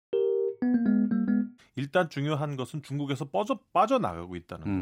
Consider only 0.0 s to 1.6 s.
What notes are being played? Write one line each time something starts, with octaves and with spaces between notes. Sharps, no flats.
G4 A#4
B3
A#3
G#3 B3
G3 A#3
G#3 B3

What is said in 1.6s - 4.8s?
일단 중요한 것은 중국에서 빠져 빠져나가고 있다는 음.